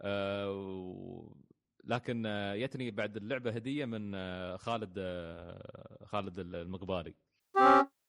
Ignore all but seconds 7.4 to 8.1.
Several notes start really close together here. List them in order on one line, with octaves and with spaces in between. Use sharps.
G4 C4 C#4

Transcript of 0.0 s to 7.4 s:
و- لكن آه، جتني بعد اللعبة هدية من آه، خالد آه، خالد المقباري.